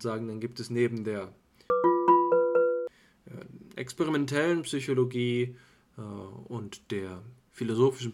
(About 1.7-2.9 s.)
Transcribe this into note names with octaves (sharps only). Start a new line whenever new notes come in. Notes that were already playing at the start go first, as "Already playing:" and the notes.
Already playing: B4 D6
F4
F4 B5
B4
B4